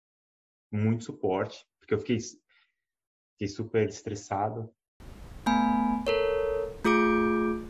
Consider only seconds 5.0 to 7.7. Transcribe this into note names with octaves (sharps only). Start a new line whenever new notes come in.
A3 B3 G#5 B5
A4 A#4 C#5
A3 F4 G#4 D6 G6 D7